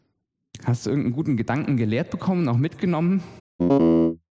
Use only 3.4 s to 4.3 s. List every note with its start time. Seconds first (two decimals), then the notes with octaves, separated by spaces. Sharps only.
3.60 F2
3.69 C#3
3.79 E2